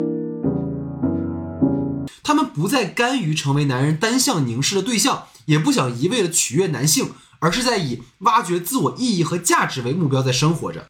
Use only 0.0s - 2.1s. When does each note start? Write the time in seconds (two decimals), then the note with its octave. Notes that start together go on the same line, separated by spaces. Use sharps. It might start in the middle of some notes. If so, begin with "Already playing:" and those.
Already playing: E3 A#3 D4
0.43 E2 C#3 E3 G3 B3
1.02 F#2 E3 B3
1.60 E2 C#3 G3 C#4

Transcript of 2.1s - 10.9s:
他们不再甘于成为男人单向凝视的对象，也不想一味的取悦男性，而是在以挖掘自我意义和价值为目标在生活着。